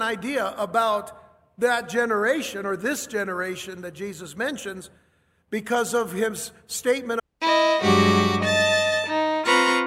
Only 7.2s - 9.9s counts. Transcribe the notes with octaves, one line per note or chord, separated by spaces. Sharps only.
E4 D#5
G2 F#3 G#3 F#4 G4 D6
D#5 A5 A6
D#4
C4 F4 B4 A#5 C#6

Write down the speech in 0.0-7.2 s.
idea about that generation or this generation that Jesus mentions because of his statement